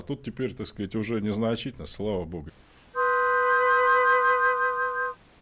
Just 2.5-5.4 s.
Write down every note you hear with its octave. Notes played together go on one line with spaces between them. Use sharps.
B4 C6 D#6 G6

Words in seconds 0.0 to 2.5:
А тут теперь, так сказать, уже незначительно, слава богу.